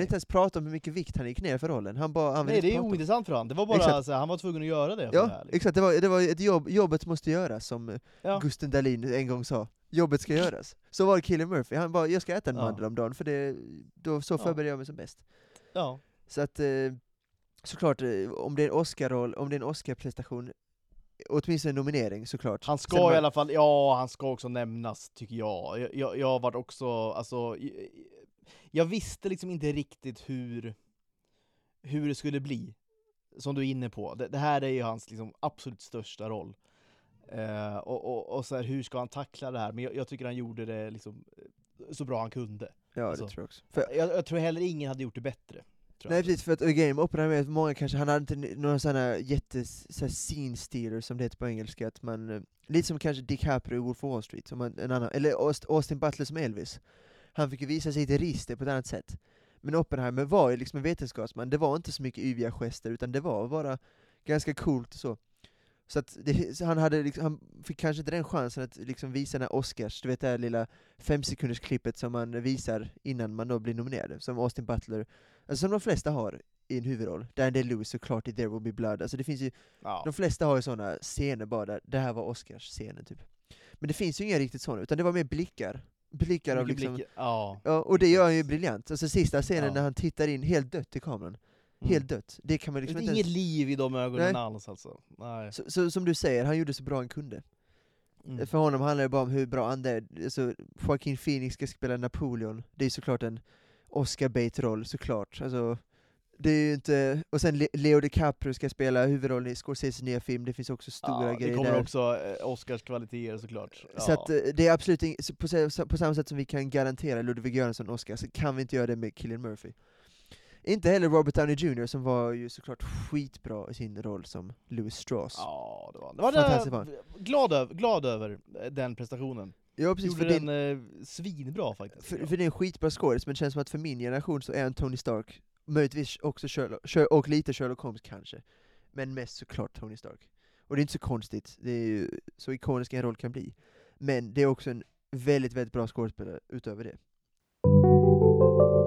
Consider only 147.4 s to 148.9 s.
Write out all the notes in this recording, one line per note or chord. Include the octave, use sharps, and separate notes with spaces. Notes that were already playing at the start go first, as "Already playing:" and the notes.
F#2 D3 G3 B4
F#4
G4
A4
C5
D5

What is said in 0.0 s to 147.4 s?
inte ens prata om hur mycket vikt han gick ner för rollen, han, bara, han Nej, det är ointressant för honom. Det var bara Exakt. så här, han var tvungen att göra det. för det Ja, här, liksom. exakt, det var, det var ett jobb, jobbet måste göras som eh, Ja. Gusten Dahlin en gång sa, jobbet ska göras. Så var Killer Murphy, han bara 'jag ska äta en Ja. mandel om dagen, för det, då, så Ja. förbereder jag mig som bäst' Ja. Så att, eh, såklart, eh, om det är en Oscar-roll, om det är en Oscar-prestation, åtminstone en nominering såklart. Han ska var- i alla fall, ja han ska också nämnas tycker jag. Jag, jag, jag har varit också, alltså, jag, visste liksom inte riktigt hur, hur det skulle bli. Som du är inne på, det, det här är ju hans liksom, absolut största roll. Eh, och och, och så här, hur ska han tackla det här? Men jag, jag tycker han gjorde det liksom, eh, så bra han kunde. Ja, alltså. det tror jag också. För, Jag, jag tror heller ingen hade gjort det bättre. Nej precis, för att med Oppenheimer att många kanske, han hade inte några sådana jättes, så scene stealers som det heter på engelska, att man, eh, lite som kanske DiCaprio i Wolf of Wall Street, som man, en annan, eller Aust- Austin Butler som Elvis. Han fick ju visa sig till rister på ett annat sätt. Men Oppenheimer var ju liksom en vetenskapsman, det var inte så mycket yviga gester, utan det var bara ganska coolt och så. Så att det, så han, hade liksom, han fick kanske inte den chansen att liksom visa den här Oscars, du vet det här lilla femsekundersklippet som man visar innan man då blir nominerad, som Austin Butler, alltså som de flesta har i en huvudroll. Daniel Day-Lewis såklart i There Will Be Blood, alltså det finns ju, Ja. de flesta har ju sådana scener bara där, det här var Oscars-scenen typ. Men det finns ju inga riktigt sådana, utan det var mer blickar. Blickar av liksom, blickar. Ja. ja, och det gör han ju briljant. Alltså sista scenen Ja. när han tittar in helt dött i kameran, Mm. helt dött. Det kan man Det liksom finns inte inget ens... liv i de ögonen Nej. alls alltså. Nej. Så, så, som du säger, han gjorde så bra han kunde. Mm. För honom handlar det bara om hur bra han är. Alltså, Joaquin Phoenix ska spela Napoleon, det är såklart en Oscar-bait-roll såklart. Alltså, det är ju inte... Och sen Le- Leo DiCaprio ska spela huvudrollen i Scorseses nya film, det finns också stora ja, grejer Det kommer där. också eh, Oscars kvaliteter såklart. Ja. Så att, eh, det är absolut så på, på samma sätt som vi kan garantera Ludwig Göransson Oscar, så kan vi inte göra det med Cillian Murphy. Inte heller Robert Downey Jr som var ju såklart skitbra i sin roll som Louis Strauss. Ja, det var, det var Fantastiskt det, glad, över, glad över eh, den prestationen. Ja precis, för, Gjorde din, den eh, svinbra faktiskt. för, för det är en skitbra skådis, men det känns som att för min generation så är han Tony Stark, möjligtvis också Sherlock, Sher- och lite Sherlock Holmes kanske, men mest såklart Tony Stark. Och det är inte så konstigt, det är ju så ikonisk en roll kan bli. Men det är också en väldigt, väldigt bra skådespelare utöver det.